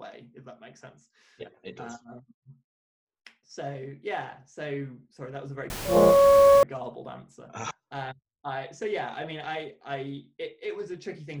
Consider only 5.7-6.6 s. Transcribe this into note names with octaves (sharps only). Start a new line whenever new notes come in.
A#2 F3 G#3 C#5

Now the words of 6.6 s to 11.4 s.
garbled answer. um, I, so yeah, I mean, I, I, it, it was a tricky thing